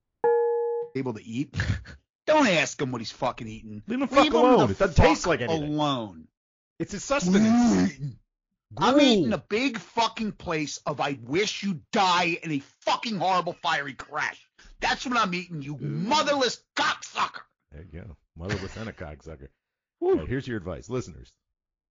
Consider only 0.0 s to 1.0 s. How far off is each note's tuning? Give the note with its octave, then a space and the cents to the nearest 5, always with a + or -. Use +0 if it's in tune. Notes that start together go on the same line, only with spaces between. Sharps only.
A#4 +15 G#5 +40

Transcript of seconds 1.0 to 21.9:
able to eat don't ask him what he's fucking eating Leave him fuck him alone. It doesn't taste like anything. alone It's his sustenance. I'm eating a big fucking place of I wish you die in a fucking horrible fiery crash. That's what I'm eating, you motherless cocksucker. There you go. Motherless and a cocksucker. All right, here's your advice, listeners.